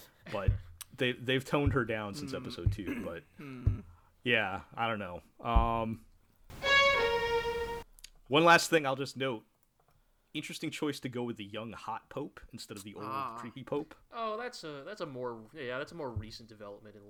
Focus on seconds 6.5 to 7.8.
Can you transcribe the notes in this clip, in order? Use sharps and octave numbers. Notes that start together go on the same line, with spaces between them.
C#5
A#4